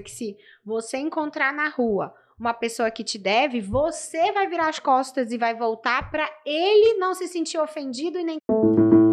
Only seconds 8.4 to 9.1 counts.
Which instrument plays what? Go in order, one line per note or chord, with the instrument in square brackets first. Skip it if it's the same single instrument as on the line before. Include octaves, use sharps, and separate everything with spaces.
[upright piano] A3
A2
A2
A2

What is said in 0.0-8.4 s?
que se você encontrar na rua uma pessoa que te deve, você vai virar as costas e vai voltar para ele não se sentir ofendido e nem